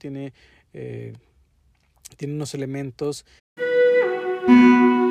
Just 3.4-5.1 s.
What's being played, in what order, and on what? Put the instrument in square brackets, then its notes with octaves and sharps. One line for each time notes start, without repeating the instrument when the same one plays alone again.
[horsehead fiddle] B4
F#4
[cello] B3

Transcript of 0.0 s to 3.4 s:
Tiene... Eh, tiene unos elementos,